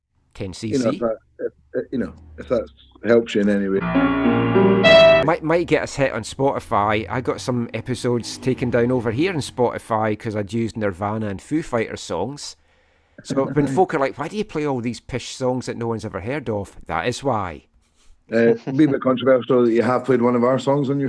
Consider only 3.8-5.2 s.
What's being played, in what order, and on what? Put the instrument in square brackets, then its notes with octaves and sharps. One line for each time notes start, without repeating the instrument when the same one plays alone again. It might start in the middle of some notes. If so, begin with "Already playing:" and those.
Already playing: [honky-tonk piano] A#1
C#4
A#2
G3
[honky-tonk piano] G#1 [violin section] E5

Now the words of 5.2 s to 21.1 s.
Might might get us hit on Spotify. I got some episodes taken down over here on Spotify because I'd used Nirvana and Foo Fighter songs. So when folk are like, "Why do you play all these pish songs that no one's ever heard of?" That is why. Uh, be a bit controversial that you have played one of our songs on your